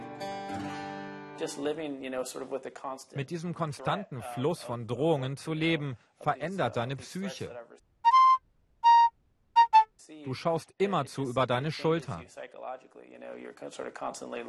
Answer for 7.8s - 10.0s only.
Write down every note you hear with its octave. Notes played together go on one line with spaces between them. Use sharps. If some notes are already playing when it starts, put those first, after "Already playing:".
A#5
C6
A#5
A#5
A5